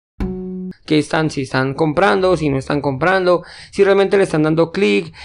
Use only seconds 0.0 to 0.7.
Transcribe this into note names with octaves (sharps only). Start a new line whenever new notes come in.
F#3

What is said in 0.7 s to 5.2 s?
¿Qué están, si están comprando, si no están comprando, si realmente le están dando clic